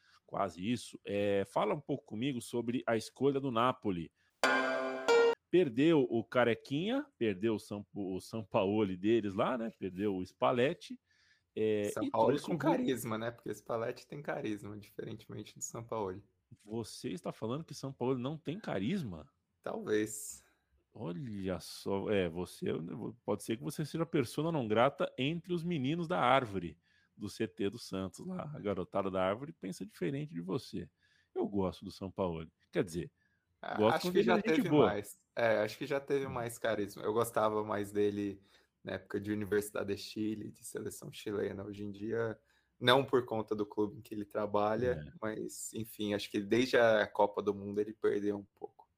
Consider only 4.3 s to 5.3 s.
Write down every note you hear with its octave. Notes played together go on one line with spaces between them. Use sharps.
C3
A#4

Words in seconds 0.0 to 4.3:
quase isso. É, fala um pouco comigo sobre a escolha do Napoli.